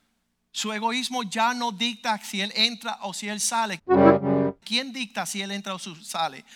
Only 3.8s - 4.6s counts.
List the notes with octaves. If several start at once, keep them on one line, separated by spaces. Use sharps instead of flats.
F#2 C#3 G3 F#4
E4
F#2 C#3 G3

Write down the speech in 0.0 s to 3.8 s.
Su egoísmo ya no dicta si él entra o si él sale.